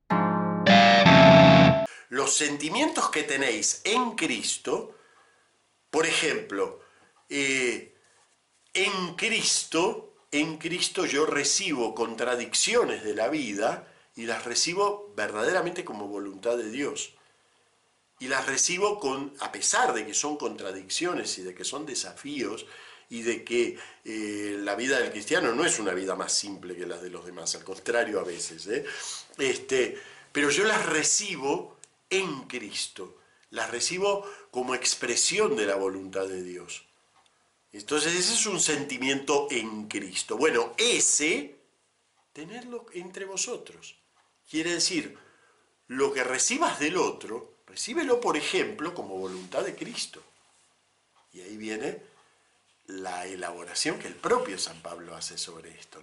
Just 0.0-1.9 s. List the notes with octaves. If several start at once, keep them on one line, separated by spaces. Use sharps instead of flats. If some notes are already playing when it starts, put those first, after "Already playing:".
G#2 F3 D4
G3 D5 F5
F2 C#3 E5 A5